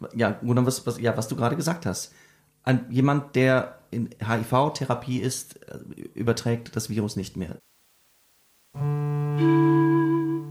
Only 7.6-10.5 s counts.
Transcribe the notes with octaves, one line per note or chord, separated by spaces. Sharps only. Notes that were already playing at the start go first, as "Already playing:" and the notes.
D3
E4